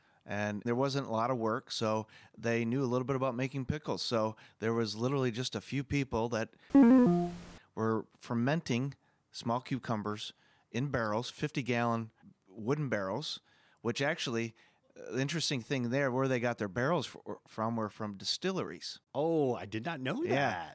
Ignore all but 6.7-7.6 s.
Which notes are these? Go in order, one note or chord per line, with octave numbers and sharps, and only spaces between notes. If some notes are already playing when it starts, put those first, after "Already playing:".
C#4
A#3
C4
B3
F3